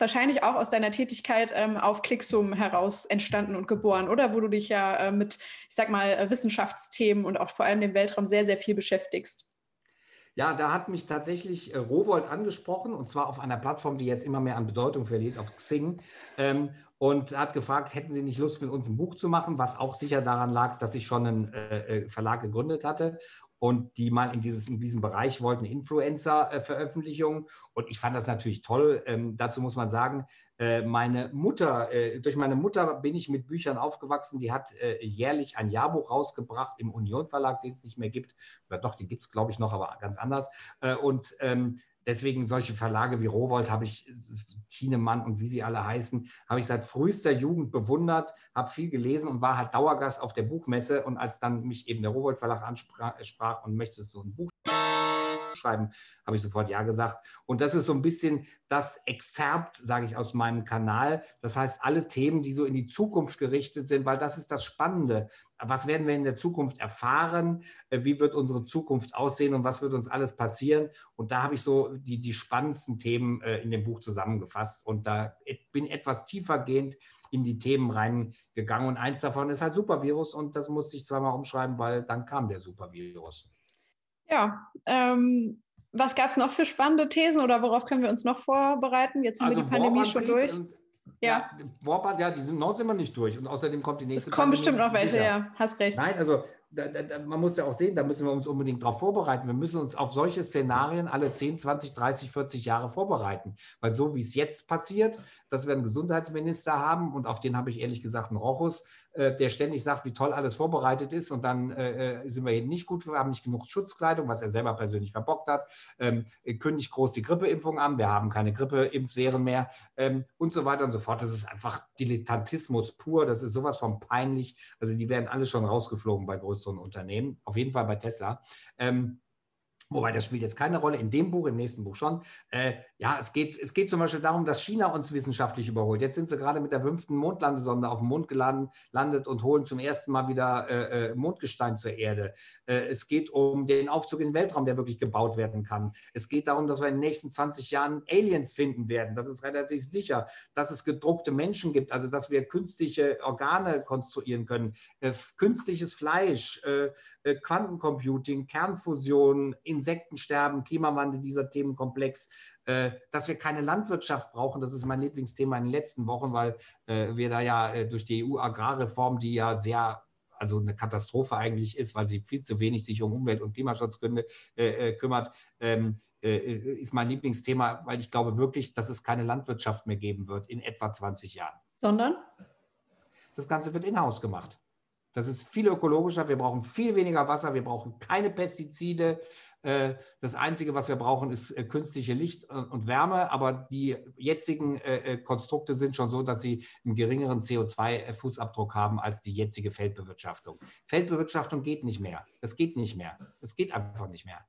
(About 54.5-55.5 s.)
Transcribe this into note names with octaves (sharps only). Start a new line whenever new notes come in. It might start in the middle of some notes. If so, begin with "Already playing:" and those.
D#4 A#4 C#5 E5 A5 A#5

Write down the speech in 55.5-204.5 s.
schreiben, habe ich sofort Ja gesagt. Und das ist so ein bisschen das Exzerpt, sage ich, aus meinem Kanal. Das heißt, alle Themen, die so in die Zukunft gerichtet sind, weil das ist das Spannende. Was werden wir in der Zukunft erfahren? Äh, Wie wird unsere Zukunft aussehen und was wird uns alles passieren? Und da habe ich so die, die spannendsten Themen äh, in dem Buch zusammengefasst und da bin etwas tiefergehend in die Themen reingegangen. Und eins davon ist halt Supervirus und das musste ich zweimal umschreiben, weil dann kam der Supervirus. Ja, ähm, was gab es noch für spannende Thesen oder worauf können wir uns noch vorbereiten? Jetzt haben wir die Pandemie schon durch. und- Ja. Ja, ja, die sind noch wir nicht durch. Und außerdem kommt die Es nächste. kommen bestimmt noch welche, sicher. ja, hast recht. Nein, also da, da, man muss ja auch sehen, da müssen wir uns unbedingt darauf vorbereiten. Wir müssen uns auf solche Szenarien alle 10, 20, 30, 40 Jahre vorbereiten. Weil so wie es jetzt passiert, dass wir einen Gesundheitsminister haben und auf den habe ich ehrlich gesagt einen Rochus, äh, der ständig sagt, wie toll alles vorbereitet ist und dann äh, äh, sind wir hier nicht gut, wir haben nicht genug Schutzkleidung, was er selber persönlich verbockt hat, ähm, kündigt groß die Grippeimpfung an, wir haben keine Grippeimpfserien mehr ähm, und so weiter und so fort. Das ist einfach Dilettantismus pur, das ist sowas von peinlich. Also die werden alle schon rausgeflogen bei größeren Unternehmen, auf jeden Fall bei Tesla. Ähm, Wobei das spielt jetzt keine Rolle in dem Buch, im nächsten Buch schon. Äh, ja, es geht, es geht zum Beispiel darum, dass China uns wissenschaftlich überholt. Jetzt sind sie gerade mit der fünften Mondlandesonde auf dem Mond geladen, landet und holen zum ersten Mal wieder äh, äh, Mondgestein zur Erde. Äh, es geht um den Aufzug in den Weltraum, der wirklich gebaut werden kann. Es geht darum, dass wir in den nächsten 20 Jahren Aliens finden werden. Das ist relativ sicher. Dass es gedruckte Menschen gibt, also dass wir künstliche Organe konstruieren können, äh, künstliches Fleisch, äh, Quantencomputing, Kernfusion, Insektensterben, Klimawandel, dieser Themenkomplex, äh, dass wir keine Landwirtschaft brauchen. Das ist mein Lieblingsthema in den letzten Wochen, weil äh, wir da ja äh, durch die EU-Agrarreform, die ja sehr also eine Katastrophe eigentlich ist, weil sie viel zu wenig sich um Umwelt- und Klimaschutzgründe äh, äh, kümmert, ähm, äh, ist mein Lieblingsthema, weil ich glaube wirklich, dass es keine Landwirtschaft mehr geben wird in etwa 20 Jahren. Sondern? Das Ganze wird in-house gemacht. Das ist viel ökologischer. Wir brauchen viel weniger Wasser. Wir brauchen keine Pestizide. Äh, Das Einzige, was wir brauchen, ist äh, künstliche Licht äh, und Wärme. Aber die jetzigen Konstrukte sind schon so, dass sie einen geringeren CO2-Fußabdruck haben als die jetzige Feldbewirtschaftung. Feldbewirtschaftung geht nicht mehr. Das geht nicht mehr. Es geht einfach nicht mehr.